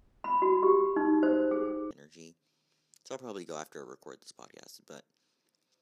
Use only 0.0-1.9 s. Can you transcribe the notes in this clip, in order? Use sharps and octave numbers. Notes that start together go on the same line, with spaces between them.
B5
F#4
G4
D#4
C5
G#4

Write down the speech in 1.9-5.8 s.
energy. So I'll probably go after I record this podcast. But